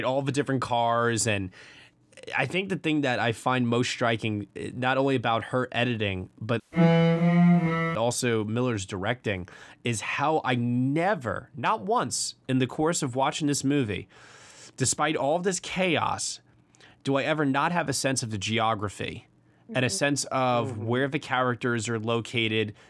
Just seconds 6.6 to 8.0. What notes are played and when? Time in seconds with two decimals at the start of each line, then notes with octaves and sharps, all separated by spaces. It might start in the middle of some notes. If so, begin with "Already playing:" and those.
6.75 E3
7.19 F3
7.61 E3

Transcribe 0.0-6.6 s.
All the different cars. And I think the thing that I find most striking, not only about her editing, but